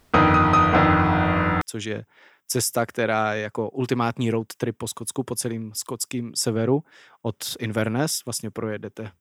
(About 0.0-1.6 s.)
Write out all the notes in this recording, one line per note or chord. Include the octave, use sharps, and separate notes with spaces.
G1 F2 D#3 D#6
D#6
D#6
G1 F2 D#3